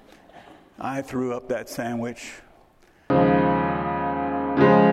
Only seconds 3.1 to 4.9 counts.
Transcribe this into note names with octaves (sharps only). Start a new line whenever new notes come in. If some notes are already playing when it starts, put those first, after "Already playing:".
Already playing: D#2 C#3 F3 G#3 D#4
C#3 F3 G#3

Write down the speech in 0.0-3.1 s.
I threw up that sandwich,